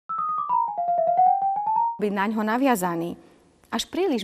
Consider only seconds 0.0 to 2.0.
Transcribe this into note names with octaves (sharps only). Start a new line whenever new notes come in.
E6
D#6
D#6
D6
B5
A#5
G#5
F5
F5
E5
F5
F#5
G5
G5
G#5
A5
A#5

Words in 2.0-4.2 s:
byť na ňo naviazaný. Až príliš